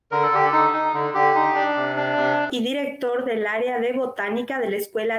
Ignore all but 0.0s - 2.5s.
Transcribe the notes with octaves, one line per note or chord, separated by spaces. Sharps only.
D3 A#4
A4
D3 G4
A4
D#4
D#4
D3
D3 G4
D#4
D4
C3
D4
C3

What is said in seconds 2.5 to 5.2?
y director del área de botánica de la Escuela